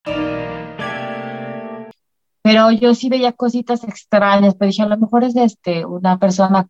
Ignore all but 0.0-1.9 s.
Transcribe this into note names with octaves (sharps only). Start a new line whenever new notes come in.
B1 E3 A#3 D#4 D5
C3 A3 A#3 G4 D5 G#6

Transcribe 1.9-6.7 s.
pero yo sí veía cositas extrañas, pero dije, a lo mejor es este, una persona